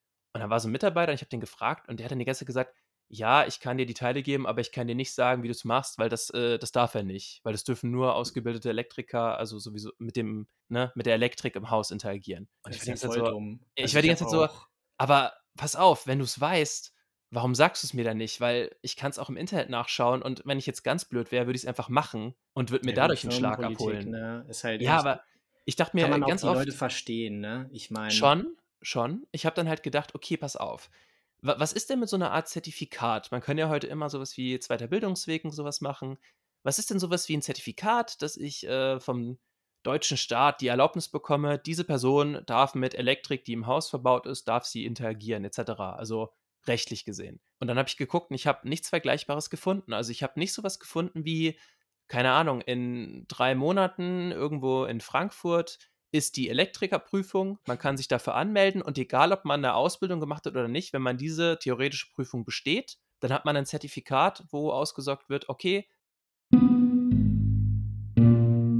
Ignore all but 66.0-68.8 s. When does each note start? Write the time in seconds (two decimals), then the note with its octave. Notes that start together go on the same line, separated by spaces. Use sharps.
66.53 B3
67.11 G#1
68.17 A#2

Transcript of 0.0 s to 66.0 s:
Und dann war so ein Mitarbeiter und ich habe den gefragt und der hat dann die ganze Zeit gesagt, ja, ich kann dir die Teile geben, aber ich kann dir nicht sagen, wie du es machst, weil das, äh, das darf er nicht. Weil das dürfen nur ausgebildete Elektriker, also sowieso mit dem, ne, mit der Elektrik im Haus interagieren. Und Das ich war die ganze Zeit so, dumm. ich Also war die ganze Zeit so, aber pass auf, wenn du es weißt, warum sagst du es mir dann nicht? Weil ich kann es auch im Internet nachschauen und wenn ich jetzt ganz blöd wäre, würde ich es einfach machen und würde mir ja dadurch einen Schlag abholen. ne, halt Ja, aber ich dachte kann mir man auch ganz die Leute oft, verstehen, ne? Ich meine Schon, schon. Ich habe dann halt gedacht: „Okay, pass auf. Wa was ist denn mit so 'ner Art Zertifikat?“ Man kann ja heute immer so was wie zweiter Bildungsweg und so was machen. Was ist denn so was wie 'n Zertifikat, dass ich, äh, vom deutschen Staat die Erlaubnis bekomme, diese Person darf mit Elektrik, die im Haus verbaut ist darf sie interagieren et cetera, also rechtlich gesehen. Und dann habe ich geguckt und ich habe nichts Vergleichbares gefunden. Also, ich habe nicht so was gefunden wie, keine Ahnung, in 3 Monaten irgendwo in Frankfurt ist die Elektrikerprüfung. Man kann sich dafür anmelden und egal, ob man 'ne Ausbildung gemacht hat oder nicht, wenn man diese theoretische Prüfung besteht, dann hat man ein Zertifikat, wo ausgesagt wird: „Okay,